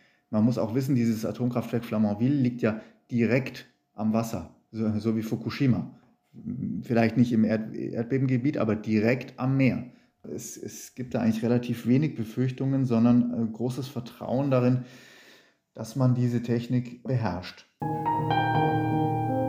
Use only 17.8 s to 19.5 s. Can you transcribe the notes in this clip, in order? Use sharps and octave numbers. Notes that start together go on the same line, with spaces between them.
D#3 G#5
A#5
D#3
G5
D#3 G5
D#3
C4